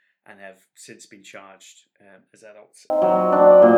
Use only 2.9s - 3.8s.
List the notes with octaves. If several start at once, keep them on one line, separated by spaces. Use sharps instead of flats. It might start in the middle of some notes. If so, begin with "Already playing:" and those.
Already playing: C4 D#4
F#3
D4
A#2